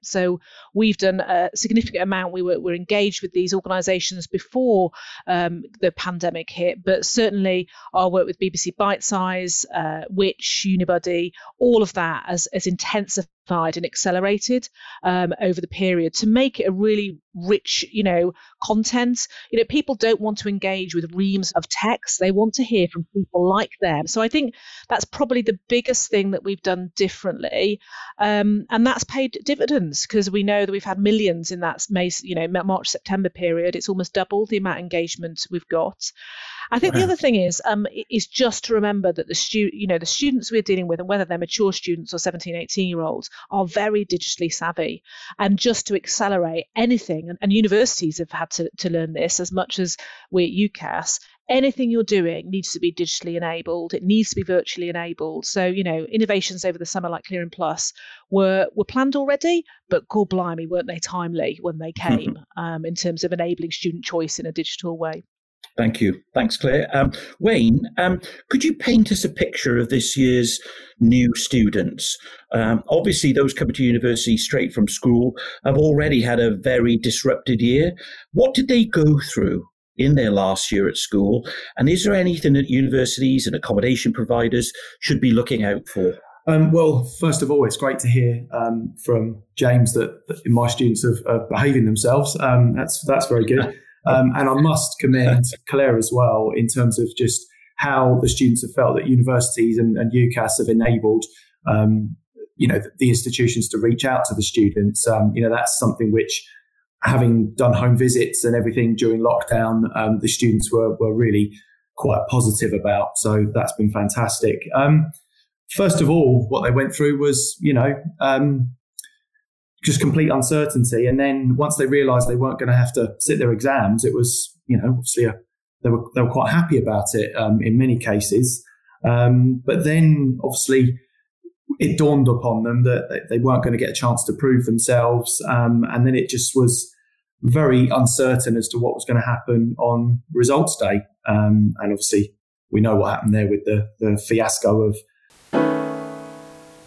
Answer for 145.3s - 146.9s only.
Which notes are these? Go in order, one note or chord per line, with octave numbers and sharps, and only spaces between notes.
D#3 A3 C#4 B4